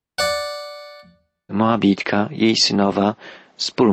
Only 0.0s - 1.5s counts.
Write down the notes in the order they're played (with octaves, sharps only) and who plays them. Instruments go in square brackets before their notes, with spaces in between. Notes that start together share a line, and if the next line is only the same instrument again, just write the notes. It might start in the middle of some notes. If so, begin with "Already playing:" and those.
[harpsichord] D5 F#5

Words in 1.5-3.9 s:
Moabitka, jej synowa, z pól